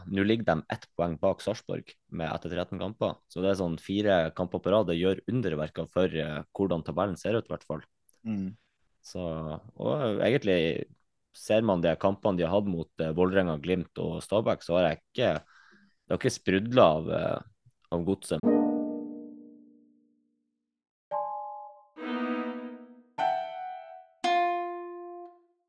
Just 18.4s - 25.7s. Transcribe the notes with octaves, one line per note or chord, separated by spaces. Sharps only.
G#3 A#3 B3 D4 D#5
D5 G#5 A5 C6
A#3 B3 D#4 E4
E5 F#5 G5 A5
F4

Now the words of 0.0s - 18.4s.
Nå ligger de ett poeng bak Sarpsborg etter 13 kamper. Så det er sånn fire kamper på rad. Det gjør underverker for uh, hvordan tabellen ser ut, i hvert fall. Mm. Så, og egentlig ser man de kampene de har hatt mot uh, Vålerenga, Glimt og Stabæk, så har jeg ikke Det har ikke sprudla av, uh, av godset.